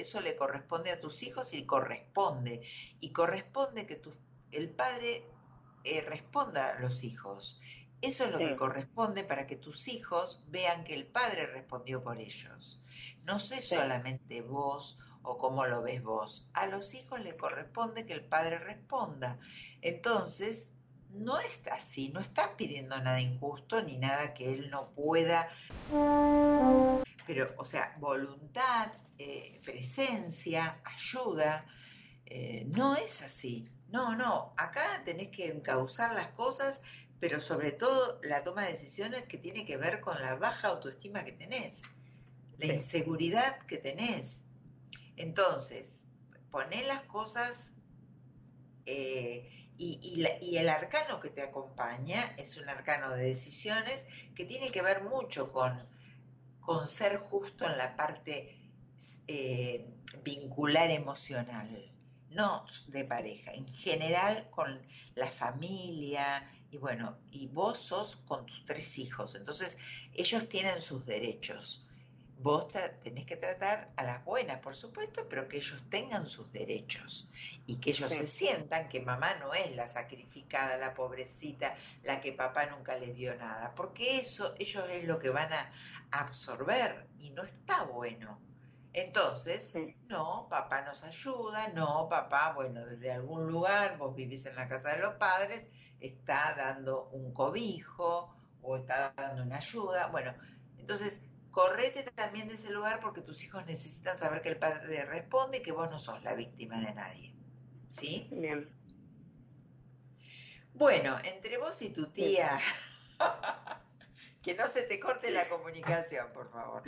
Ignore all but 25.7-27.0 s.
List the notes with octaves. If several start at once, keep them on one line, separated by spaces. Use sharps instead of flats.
D4
C4